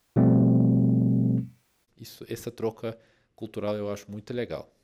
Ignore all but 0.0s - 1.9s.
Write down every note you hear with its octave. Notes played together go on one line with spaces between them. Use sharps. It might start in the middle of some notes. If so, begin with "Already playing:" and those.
B2 F3 G3 A3 C4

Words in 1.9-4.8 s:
Isso, essa troca cultural eu acho muito legal.